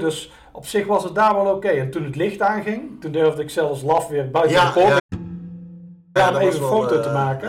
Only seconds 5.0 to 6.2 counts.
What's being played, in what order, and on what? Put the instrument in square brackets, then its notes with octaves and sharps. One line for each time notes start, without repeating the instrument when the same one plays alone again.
[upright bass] E3 F3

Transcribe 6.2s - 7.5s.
gaan om dat even een foto te eh, maken.